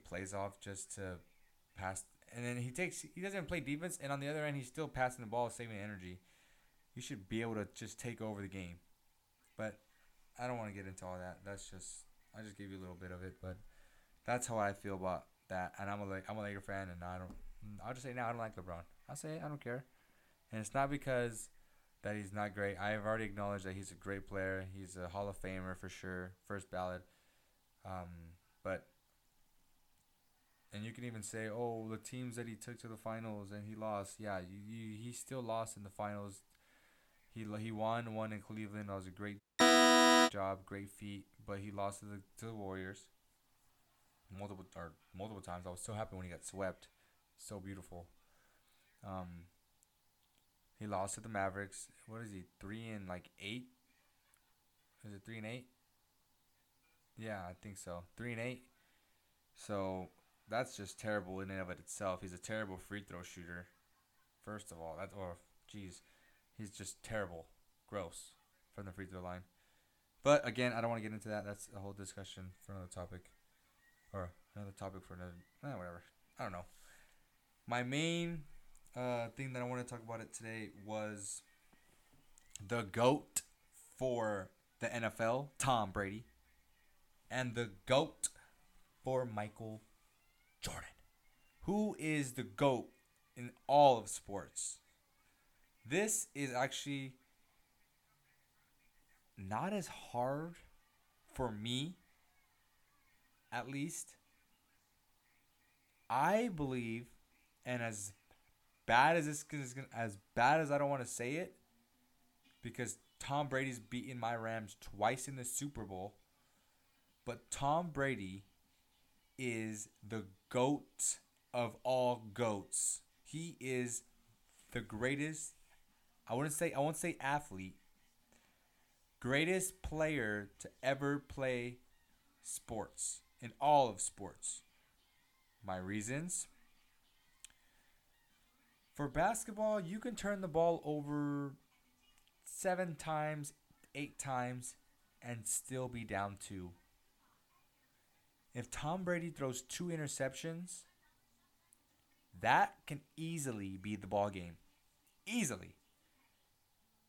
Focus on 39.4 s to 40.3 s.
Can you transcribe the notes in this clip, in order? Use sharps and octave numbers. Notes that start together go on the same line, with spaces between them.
B3 E4 A#6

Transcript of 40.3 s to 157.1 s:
job, great feat. But he lost to the to the Warriors. Multiple or multiple times. I was so happy when he got swept. So beautiful. Um. He lost to the Mavericks. What is he? Three and like eight. Is it three and eight? Yeah, I think so. Three and eight. So that's just terrible in and of it itself. He's a terrible free throw shooter. First of all, that's or geez, he's just terrible, gross from the free throw line. But again, I don't want to get into that. That's a whole discussion for another topic, or another topic for another. Eh, whatever. I don't know. My main uh, thing that I want to talk about it today was the goat for the NFL, Tom Brady, and the goat for Michael Jordan. Who is the goat in all of sports? This is actually not as hard for me, at least. I believe, and as bad as this is as bad as I don't want to say it, because Tom Brady's beaten my Rams twice in the Super Bowl, but Tom Brady is the goat of all goats. He is the greatest. I wouldn't say I won't say athlete. Greatest player to ever play sports in all of sports. My reasons. For basketball, you can turn the ball over seven times, eight times, and still be down two. If Tom Brady throws two interceptions, that can easily be the ball game. Easily.